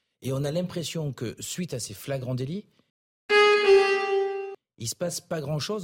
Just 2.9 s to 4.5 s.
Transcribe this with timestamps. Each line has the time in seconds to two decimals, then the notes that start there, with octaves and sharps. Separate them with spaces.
3.29 G#4
3.65 G4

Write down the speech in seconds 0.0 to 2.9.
Et on a l'impression que suite à ces flagrants délits,